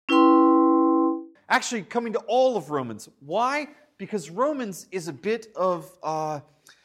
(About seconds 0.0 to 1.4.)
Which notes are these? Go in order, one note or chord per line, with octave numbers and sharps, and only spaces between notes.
C#4 E4 B4 G5 C6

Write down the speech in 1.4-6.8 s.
Actually, coming to all of Romans. Why? Because Romans is a bit of, uh,